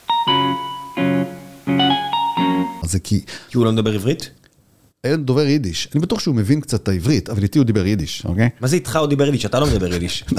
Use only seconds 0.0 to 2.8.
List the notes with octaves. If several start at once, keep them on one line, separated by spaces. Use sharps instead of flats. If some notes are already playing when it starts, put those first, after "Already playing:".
A#5
F#2 C#3 F#3 C#4 F4 B5
F#2 C#3 F#3 C#4 F4
F#2 C#3 F#3 C#4 F4
F#5
G#5
A#5
F2 C#3 F#3 A#3 C#4 A#5